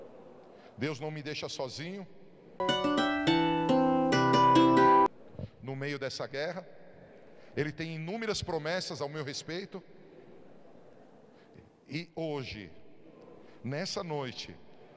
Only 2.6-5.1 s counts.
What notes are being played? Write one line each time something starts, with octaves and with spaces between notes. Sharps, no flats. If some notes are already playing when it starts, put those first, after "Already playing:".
Already playing: F#3 B5
D5 F#5
D4
E5 G5
E3 F#5 A5
C4
C3 B4 D5
B4 D5
C4 E4
G4 B4